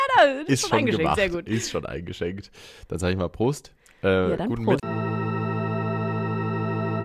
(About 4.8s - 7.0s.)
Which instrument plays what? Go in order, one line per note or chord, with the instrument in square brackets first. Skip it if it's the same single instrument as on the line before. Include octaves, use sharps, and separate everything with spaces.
[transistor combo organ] A2 E3 A3 G4 A#5 E6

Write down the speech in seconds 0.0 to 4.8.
da ist, Ist schon eingeschenkt, gemacht. sehr gut. Ist schon eingeschenkt. Dann sage ich mal Prost. Äh, Ja, guten Prost.